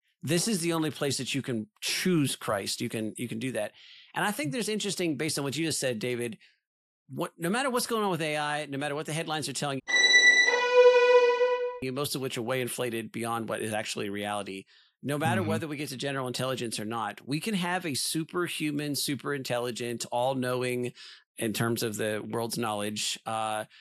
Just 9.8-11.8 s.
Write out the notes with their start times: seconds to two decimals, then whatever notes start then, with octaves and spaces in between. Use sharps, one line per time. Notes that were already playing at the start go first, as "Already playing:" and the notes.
9.91 B6
10.51 B4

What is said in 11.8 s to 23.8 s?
you, most of which are way inflated beyond what is actually reality, no matter mm-hmm. whether we get to general intelligence or not, we can have a superhuman, super intelligent, all knowing, in terms of the world's knowledge uh,